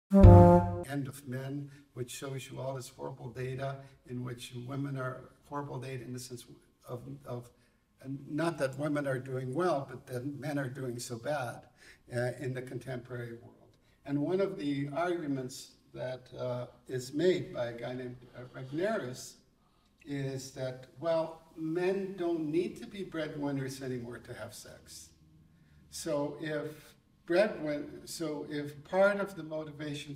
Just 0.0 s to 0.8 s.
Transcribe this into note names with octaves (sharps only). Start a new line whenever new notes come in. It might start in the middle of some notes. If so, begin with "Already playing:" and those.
G3
G2 F3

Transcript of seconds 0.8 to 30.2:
end of men, which shows you all this horrible data in which women are horrible data in the sense of, of not that women are doing well, but that men are doing so bad uh, in the contemporary world. And one of the arguments that uh, is made by a guy named uh, Regnerus is that, well, men don't need to be breadwinners anymore to have sex. So if breadwinner, so if part of the motivation